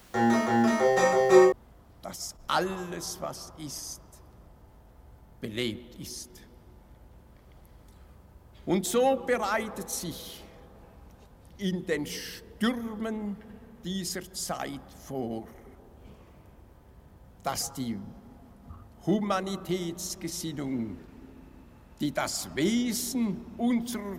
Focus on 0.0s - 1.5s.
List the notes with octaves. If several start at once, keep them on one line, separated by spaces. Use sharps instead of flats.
A#2
A3 D#4
A#2
A3 D#4
C3
F#3 C4 D#4 F#4
C3
F#3 C4 D#4 F#4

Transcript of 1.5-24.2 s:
dass alles, was ist, belebt ist. Und so bereitet sich in den Stürmen dieser Zeit vor, dass die Humanitätsgesinnung, die das Wesen unserer